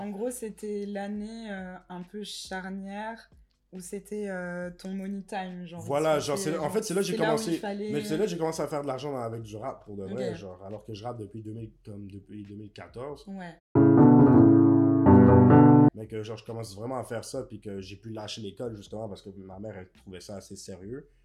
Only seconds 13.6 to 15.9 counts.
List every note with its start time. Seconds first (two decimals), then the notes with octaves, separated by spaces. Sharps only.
13.75 A2 C#3
13.97 B2 D3
14.19 C#3
14.27 B2
14.34 A2 C#3
15.06 G2 B2
15.28 G2 B2
15.50 B2 D3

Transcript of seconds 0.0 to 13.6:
En gros, c'était l'année euh, un peu charnière où c'était euh, ton money time. Genre, Voilà, genre, c'est- en fait, c'est là que j'ai commencé- fallait- Mais c'est là j'ai commencé à faire de l'argent avec du rap pour de vrai, genre, alors que je rappe depuis, 2000, comme depuis 2014. Ouais.